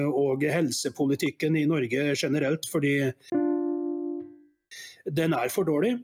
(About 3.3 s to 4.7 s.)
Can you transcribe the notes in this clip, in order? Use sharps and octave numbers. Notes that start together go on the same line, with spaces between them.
D4 F4